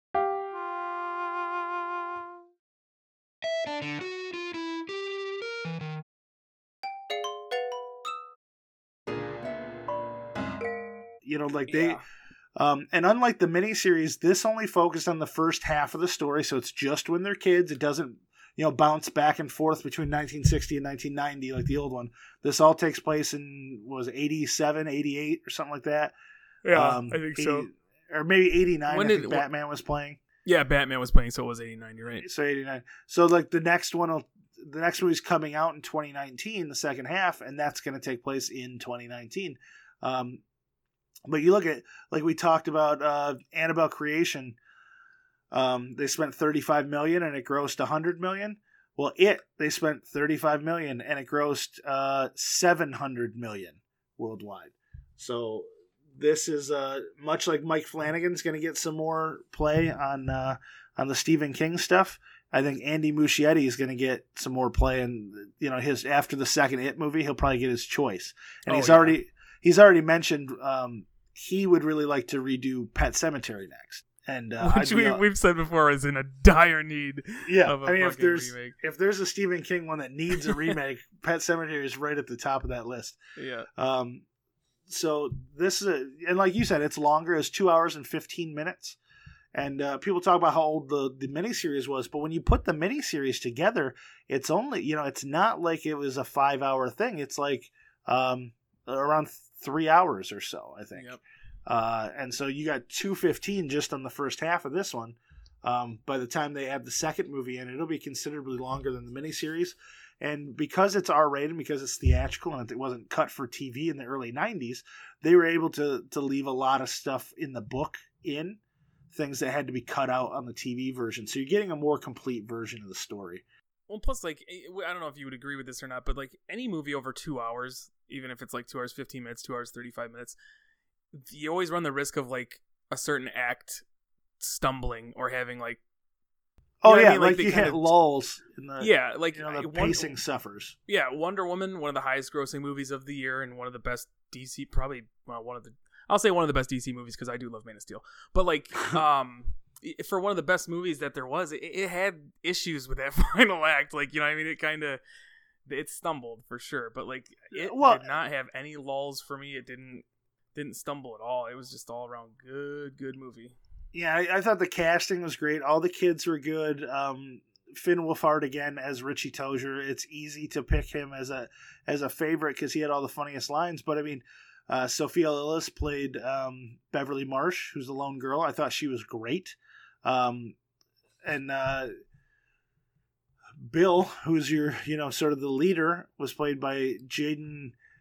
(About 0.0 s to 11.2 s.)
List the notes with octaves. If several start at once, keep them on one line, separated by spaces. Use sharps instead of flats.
G4 F5
F4
E5
D4
D3
F#4
F4
E4
G4
A#4
E3
D#3
G5
G#4 D5 F5 C#7
C6
B4 F5 F#5 A6 C#7 F7
B5
D#6 E6 E7
C#2 A#2 D3 D4 G#4 A#4
B3 E5
D5 B5 C#6
C2 F#2 G#3
A#4 F5 C#7 D7